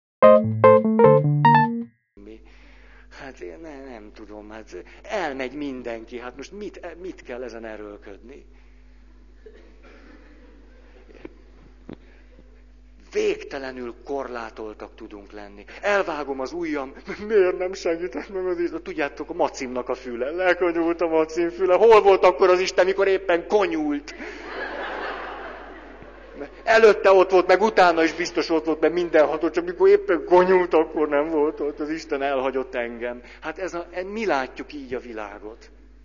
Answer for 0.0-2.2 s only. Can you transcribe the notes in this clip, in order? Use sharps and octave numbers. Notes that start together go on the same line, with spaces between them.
A3 C5 D#5
A2
A3 A4 C5
A3
A#4
D3 A4 C5
D3
A#3 A#5
A5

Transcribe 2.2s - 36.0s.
mi. Hát én ne, nem tudom, hát elmegy mindenki, hát most mit, mit kell ezen erőlködni? Végtelenül korlátoltak tudunk lenni. Elvágom az ujjam, miért nem segített meg az Isten? Tudjátok, a macimnak a füle, lekonyult a macim füle. Hol volt akkor az Isten, mikor éppen konyult? Előtte ott volt, meg utána is biztos ott volt, mert mindenható, csak mikor éppen konyult, akkor nem volt ott, az Isten elhagyott engem. Hát ez a, mi látjuk így a világot.